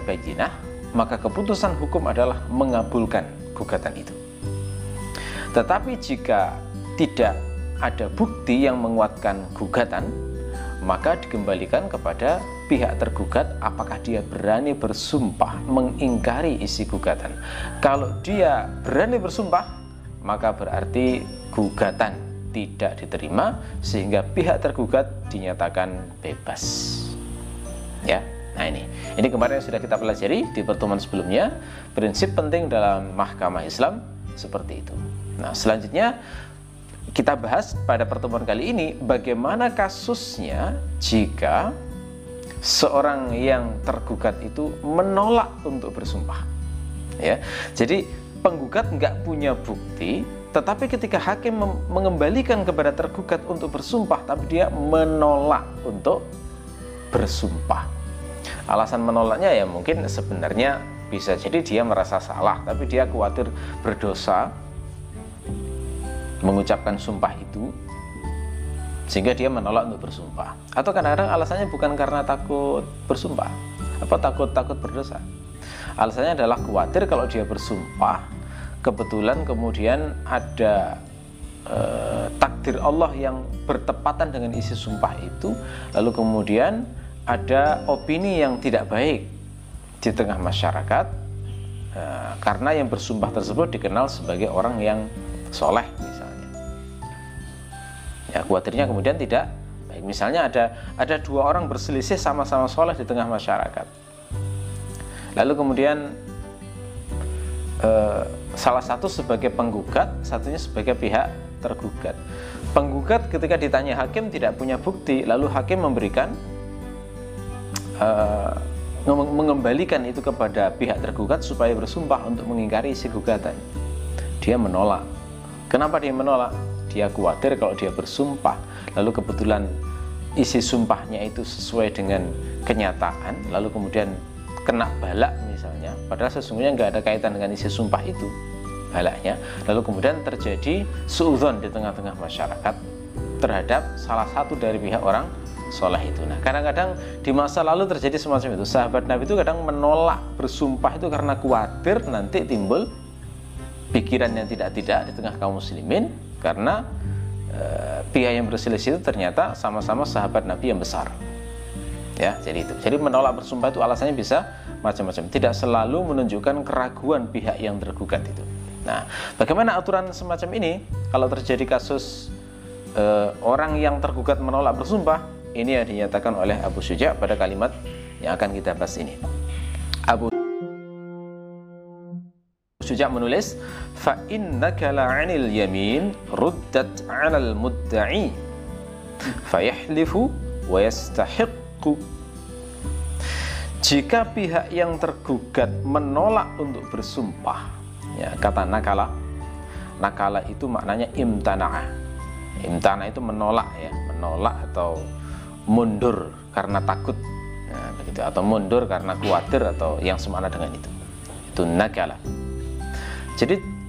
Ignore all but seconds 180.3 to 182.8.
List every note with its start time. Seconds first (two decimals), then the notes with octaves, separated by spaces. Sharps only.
180.31 F4 G4
180.61 F3